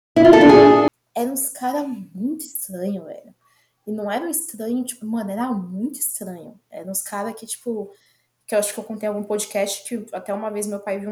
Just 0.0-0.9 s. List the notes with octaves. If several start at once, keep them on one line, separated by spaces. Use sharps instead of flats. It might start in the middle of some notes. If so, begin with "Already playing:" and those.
E4
F4
A4
D4
G#4